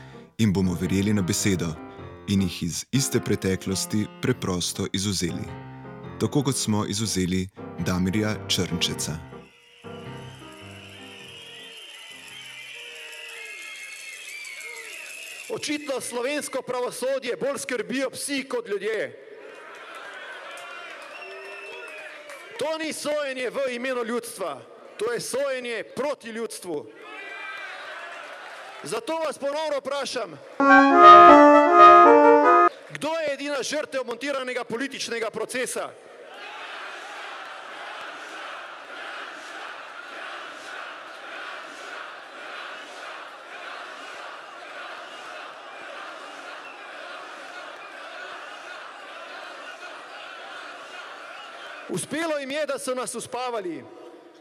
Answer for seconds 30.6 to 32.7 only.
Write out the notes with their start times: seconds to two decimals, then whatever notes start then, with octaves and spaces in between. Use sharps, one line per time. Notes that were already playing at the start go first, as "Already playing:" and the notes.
Already playing: C#4
30.69 G5
30.78 G#5
30.90 F4 G#4
31.03 D#5
31.28 D4 E5
31.53 E5
31.66 F4 G#4
31.79 D#5
32.05 D4 A#4
32.23 A#4
32.42 F4 G#4 B4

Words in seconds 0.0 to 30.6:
jim bomo verjeli na besedo in jih iz iste preteklosti preprosto izuzeli. Tako kot smo izuzeli Damirja Črnčeca. Očitno slovensko pravosodje bolj skrbijo psi kot ljudje. To ni sojenje v imenu ljudstva, to je sojenje proti ljudstvu. Zato vas ponovno vprašam,